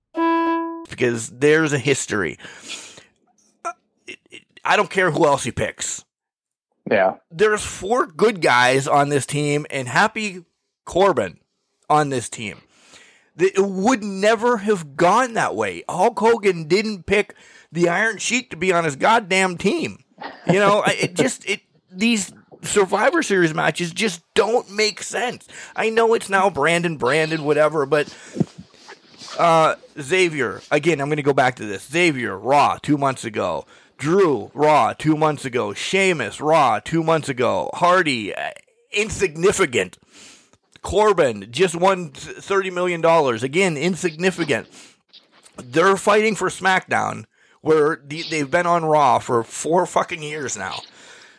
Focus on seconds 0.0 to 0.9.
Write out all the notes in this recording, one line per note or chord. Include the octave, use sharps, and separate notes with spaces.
E4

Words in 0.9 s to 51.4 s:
because there's a history. I don't care who else he picks. yeah. There's four good guys on this team and Happy Corbin on this team. It would never have gone that way. Hulk Hogan didn't pick the Iron Sheik to be on his goddamn team. You know, it just it these Survivor Series matches just don't make sense. I know it's now Brandon, Brandon, whatever, but uh, Xavier again. I'm going to go back to this. Xavier Raw two months ago. Drew Raw two months ago. Sheamus Raw two months ago. Hardy uh, insignificant. Corbin just won thirty million dollars. Again, insignificant. They're fighting for SmackDown, where they've been on Raw for four fucking years now.